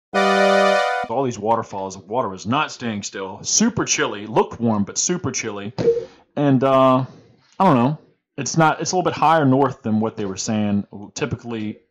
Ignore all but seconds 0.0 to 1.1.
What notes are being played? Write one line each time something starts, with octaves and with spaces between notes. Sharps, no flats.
G3 B4 D5 D#5 F5 F#5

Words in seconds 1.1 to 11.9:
all these waterfalls. The water was not staying still. Super chilly. Looked warm, but super chilly. And uh, I don't know. It's not. It's a little bit higher north than what they were saying. Typically,